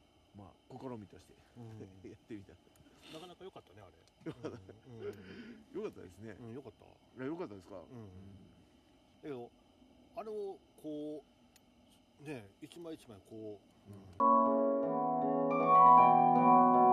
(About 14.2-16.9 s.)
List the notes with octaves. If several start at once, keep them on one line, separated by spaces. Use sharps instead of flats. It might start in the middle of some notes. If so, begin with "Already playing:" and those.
Already playing: A#3 C#4 E4
C#3
E3 B3
C#3
D6
E3 B3 C#6
B5
A#5
B2 G5
F#3 B3
B2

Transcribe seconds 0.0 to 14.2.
う、まあ、試みとしてうん。やってみた。なかなか良かったねあれ。よかったですね、うん。よかった。いやよかったですか、だけどあれをこうね一枚一枚こう、うん。